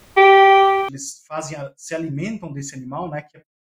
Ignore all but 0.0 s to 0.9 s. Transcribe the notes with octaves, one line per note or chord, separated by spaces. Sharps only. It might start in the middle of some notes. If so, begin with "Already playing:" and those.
G4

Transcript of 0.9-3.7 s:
eles fazem, se alimentam desse animal, né? Que é